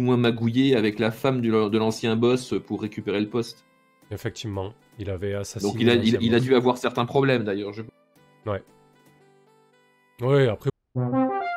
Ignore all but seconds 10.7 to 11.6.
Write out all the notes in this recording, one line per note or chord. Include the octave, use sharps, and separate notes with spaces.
B2
C4
G4
F5